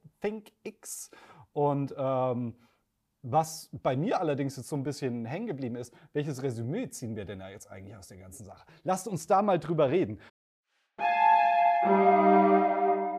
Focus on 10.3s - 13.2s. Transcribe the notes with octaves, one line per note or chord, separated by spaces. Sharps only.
F5 G#5 A5
G3 D#4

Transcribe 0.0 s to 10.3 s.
Think X. Und ähm, was bei mir allerdings jetzt so ein bisschen hängen geblieben ist, welches Resümee ziehen wir denn da jetzt eigentlich aus der ganzen Sache? Lasst uns da mal drüber reden.